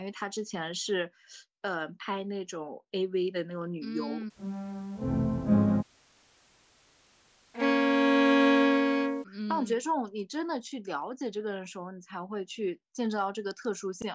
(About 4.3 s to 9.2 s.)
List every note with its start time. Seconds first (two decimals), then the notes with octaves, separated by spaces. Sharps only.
4.40 G3
4.98 F1 B1 E3 A3 C4
5.47 G#2 D3 F3 G#3 C4 C#4
7.57 A#3 C#4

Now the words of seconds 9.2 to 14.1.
但我觉得这种你真的去了解这个人的时候，你才会去见证到这个特殊性。